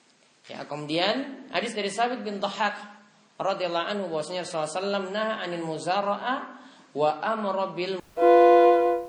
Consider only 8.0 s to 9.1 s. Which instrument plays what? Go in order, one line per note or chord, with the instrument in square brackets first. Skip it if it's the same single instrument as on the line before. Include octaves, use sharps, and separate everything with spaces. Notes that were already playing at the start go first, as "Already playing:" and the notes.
[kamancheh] F4 B4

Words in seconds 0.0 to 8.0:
Ya, kemudian hadis dari Sabit bin Dhahak radhiyallahu anhu bahwasanya Rasulullah nah anil muzara'a wa amra bil